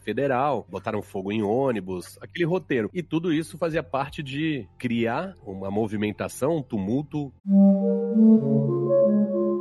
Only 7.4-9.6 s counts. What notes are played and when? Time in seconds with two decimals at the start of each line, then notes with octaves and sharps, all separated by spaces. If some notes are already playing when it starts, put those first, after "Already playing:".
7.46 G3
7.81 A#4
8.11 A3
8.39 C#3
8.66 F4
8.88 C#5
9.04 G#3
9.32 F4